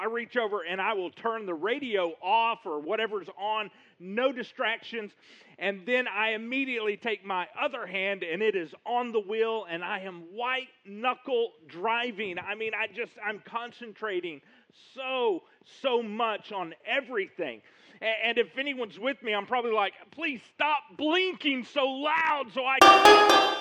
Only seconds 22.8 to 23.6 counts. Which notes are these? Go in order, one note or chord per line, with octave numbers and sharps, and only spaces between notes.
G4
G#4
G4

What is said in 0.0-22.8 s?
reach over and I will turn the radio off or whatever's on, no distractions, and then I immediately take my other hand and it is on the wheel and I am white knuckle driving. I mean, I just, I'm concentrating so, so much on everything. And if anyone's with me, I'm probably like, please stop blinking so loud so I